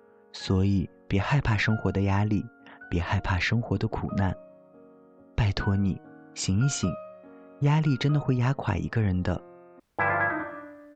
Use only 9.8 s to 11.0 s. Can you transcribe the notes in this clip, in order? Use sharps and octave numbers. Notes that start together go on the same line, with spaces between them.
G2 D3 F3 E4
F4
E4
D#4
D4